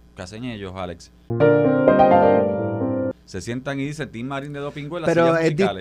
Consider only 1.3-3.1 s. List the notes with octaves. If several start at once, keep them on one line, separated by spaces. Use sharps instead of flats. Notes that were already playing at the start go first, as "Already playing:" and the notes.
Already playing: A#2
D3 A#4 D5
C4
G3 C5 D#5
D#5 G5
G2 F5 A5
A#4 D5
A3
A2
C4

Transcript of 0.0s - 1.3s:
¿qué hacen ellos, Alex?